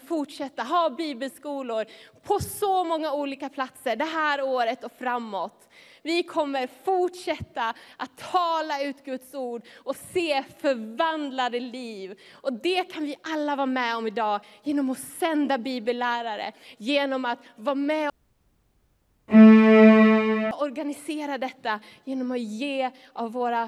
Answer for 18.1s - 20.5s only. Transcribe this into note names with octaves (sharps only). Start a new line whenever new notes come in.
A3